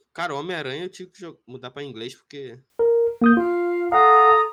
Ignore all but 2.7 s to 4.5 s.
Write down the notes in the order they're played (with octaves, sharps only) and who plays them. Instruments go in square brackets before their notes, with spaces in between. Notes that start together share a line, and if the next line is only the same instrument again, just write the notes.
[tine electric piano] A#4
A#3 D#6 G6
[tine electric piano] F4 [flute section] F5
[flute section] A4 A#5 D#6 [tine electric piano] F5 F#5